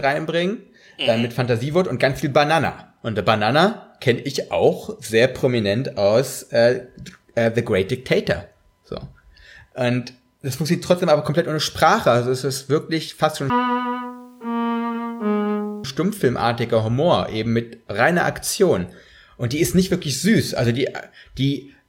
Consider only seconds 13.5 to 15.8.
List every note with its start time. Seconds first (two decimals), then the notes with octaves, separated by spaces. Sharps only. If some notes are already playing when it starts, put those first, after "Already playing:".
Already playing: B3
14.44 A#3
15.21 G#3